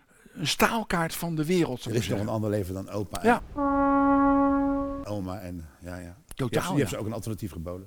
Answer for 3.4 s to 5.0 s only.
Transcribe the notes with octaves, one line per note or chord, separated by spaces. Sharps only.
C#4